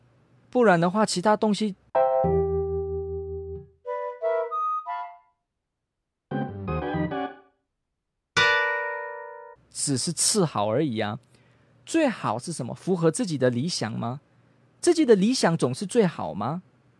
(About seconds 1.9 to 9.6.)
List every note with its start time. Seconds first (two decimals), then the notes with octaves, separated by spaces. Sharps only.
1.95 C5 E5 G5 A#5
2.24 E2 G4
3.85 B4 D5
4.21 A#4 B4 E5 C#6
4.48 D#6
4.85 F5 A5 B5 C#6
6.31 C#3 G#3 B3 C4 F#4 G5
6.48 G2
6.68 D#2 F#4 G#4 C5 D#6
6.82 D4 F#4 B4 G5 G#5
6.94 F2 D#3 D#4 G4 B5
7.11 C#4 G4 D5 F#5 G#5
8.37 A#4 B4 D5 A5 A#5